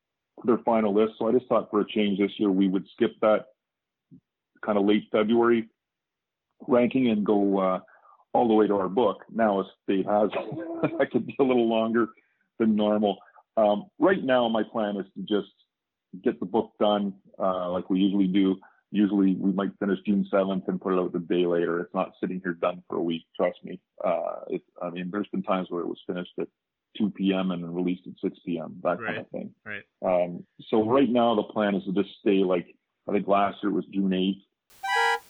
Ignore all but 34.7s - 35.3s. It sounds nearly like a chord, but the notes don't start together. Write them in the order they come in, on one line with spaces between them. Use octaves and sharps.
G5 B5 G#5 A#4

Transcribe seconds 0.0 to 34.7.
their final list. So I just thought for a change this year we would skip that kind of late February ranking and go uh, all the way to our book. Now, as Dave has, that could be a little longer than normal. Um, right now, my plan is to just get the book done uh, like we usually do. Usually, we might finish June 7th and put it out the day later. It's not sitting here done for a week. Trust me. Uh, it, I mean, there's been times where it was finished at 2 p.m. and released at 6 p.m. That kind of thing. Right. Um, so right now the plan is to just stay like, I think last year was June 8th.